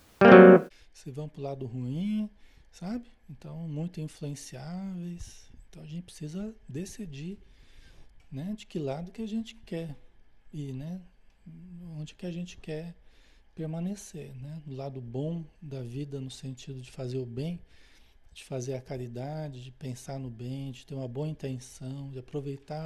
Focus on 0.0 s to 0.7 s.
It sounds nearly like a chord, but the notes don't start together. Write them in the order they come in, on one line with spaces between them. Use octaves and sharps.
G3 A#3 C4 F#3